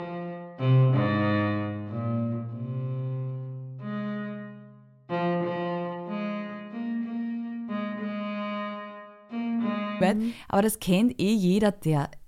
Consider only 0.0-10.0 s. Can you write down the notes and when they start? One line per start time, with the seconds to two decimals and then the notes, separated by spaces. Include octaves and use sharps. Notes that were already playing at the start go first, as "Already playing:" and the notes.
Already playing: F3
0.60 C3
0.93 G#2
1.88 A#2
2.53 C3
3.82 G#3
5.10 F3
5.43 F3
6.08 G#3
6.72 A#3
7.04 A#3
7.69 G#3
8.00 G#3
9.30 A#3
9.62 G#3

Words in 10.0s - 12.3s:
weit. Aber das kennt eh jeder, der